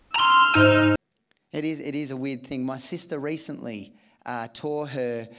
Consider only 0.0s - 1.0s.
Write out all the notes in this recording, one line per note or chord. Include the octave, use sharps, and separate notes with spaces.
A#5 C6 E6 F6
G#2 D#4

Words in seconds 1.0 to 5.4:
It is, it is a weird thing. My sister recently uh, tore her.